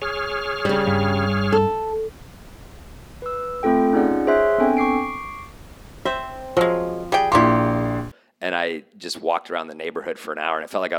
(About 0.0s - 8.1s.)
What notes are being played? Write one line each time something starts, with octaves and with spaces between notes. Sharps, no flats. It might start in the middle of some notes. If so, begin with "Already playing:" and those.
G#4 C#5 F6
C#3 G3
G2
A4
B4 E6
A3 C4 F4 A4 G5
C#4 D#4 F4 G#4 D5 F#5
G#4 C5 C#5 E5 C6 F#6
B3 C4 D4 A4 G5 G#5
C#6 D6 C7 D7
C4 C5 E5
F3 F#3 G#3
G3 G#4 G5
A#1 E4 F4 G4 C6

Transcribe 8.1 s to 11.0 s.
and I just walked around the neighborhood for an hour, and it felt like I